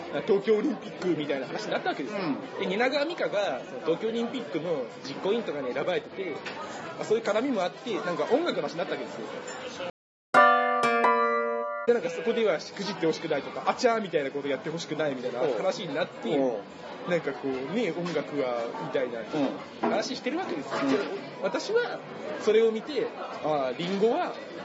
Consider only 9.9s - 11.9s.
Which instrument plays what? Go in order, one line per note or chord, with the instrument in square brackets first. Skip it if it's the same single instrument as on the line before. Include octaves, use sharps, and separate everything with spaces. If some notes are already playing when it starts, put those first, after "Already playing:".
[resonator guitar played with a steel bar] B3 [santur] D5 F5
[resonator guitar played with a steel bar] A#3
[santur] B5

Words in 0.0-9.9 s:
東京オリンピックみたいな話になったわけですよ。うで、蜷川美香が、その東京オリンピックの実行委員とかに選ばれてて、あそういう絡みもあって、なんか音楽の話になったわけですよ。